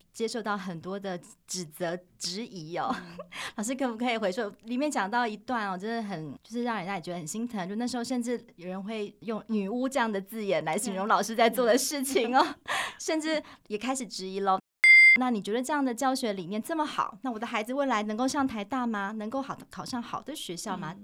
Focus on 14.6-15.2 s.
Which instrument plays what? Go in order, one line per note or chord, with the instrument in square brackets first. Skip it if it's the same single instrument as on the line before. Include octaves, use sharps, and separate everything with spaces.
[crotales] C7